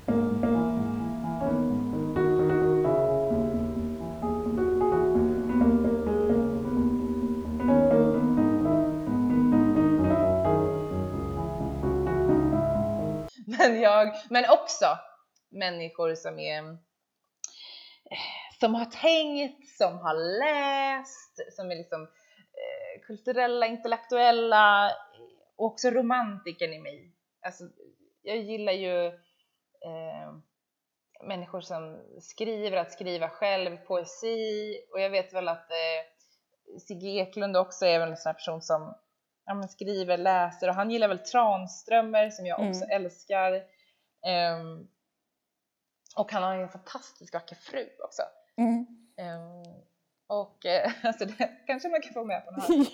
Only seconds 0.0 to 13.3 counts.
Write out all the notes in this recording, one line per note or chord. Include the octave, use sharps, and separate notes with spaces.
G#2 A#3
G#2
A#3
E3
G#2
E3
E3
C#4
D#3 B3
G#2
D#3
D#3 F#4
D#3
F#4
D#3
C#3 E4
C#3
D#2
D#2
D#2
E3
D#2 G#4
D#2
F#4
D#2
G#4
E3 F#4
D#2
D#2
B3
D#2 A#3
D#2 A#3
D#2 G#3
C#3 A#3
D#2
B3
D#2
D#2
D#2
D#2
B3
D#3 C#4
D#3 A#3
D#3 B3
G#2 D#4
D#3 E4
D#4
D#3
G#2 B3
D#3 B3
G#2 D#4
D#3 D#4
F#2
D#4
E4
F#2
D#3 G#4
D#3
F#2
C#2
E3
C#2
C#2 F#4
E3 F#4
C#2 D#4
G#2 E4
G#2
D#3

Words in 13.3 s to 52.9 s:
Men, jag, men också människor som är som har tänkt, som har läst, som är liksom eh, kulturella, intellektuella och också romantiken i mig. Alltså, jag gillar ju eh, människor som skriver, att skriva själv, poesi och jag vet väl att eh, Sigge Eklund också är väl en sån här person som ja, skriver, läser och han gillar väl Tranströmer som jag mm. också älskar. Um, och han har en fantastiskt vacker fru också. Mm. Um, och eh, alltså det kanske man kan få med på den här.